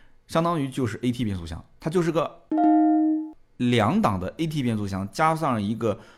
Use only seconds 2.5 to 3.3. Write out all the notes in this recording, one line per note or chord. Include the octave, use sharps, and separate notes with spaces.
D#4
F5
D#4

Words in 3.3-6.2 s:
两档的 AT 变速箱加上一个。